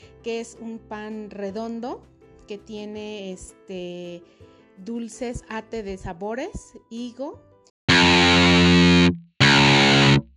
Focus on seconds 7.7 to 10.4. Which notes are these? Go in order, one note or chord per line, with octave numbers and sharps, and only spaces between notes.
F2
C#2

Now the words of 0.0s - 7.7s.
que es un pan redondo que tiene este dulces ate de sabores, higo